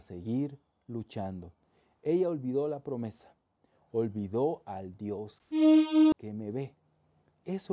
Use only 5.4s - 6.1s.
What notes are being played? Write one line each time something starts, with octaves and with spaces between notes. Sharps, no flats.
D#4